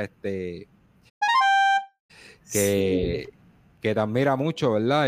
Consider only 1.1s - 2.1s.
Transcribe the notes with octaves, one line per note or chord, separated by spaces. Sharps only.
G#5
A#5
C6
G5